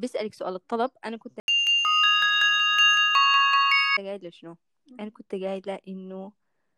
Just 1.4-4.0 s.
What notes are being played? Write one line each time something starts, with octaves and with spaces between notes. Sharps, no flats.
F7
F7
D#6
G#6
G#6
G#6
F7
F7
F7
C#6
C#6
C#6
C#7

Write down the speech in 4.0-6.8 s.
قايلة شنو؟ أنا كنت قايلة إنه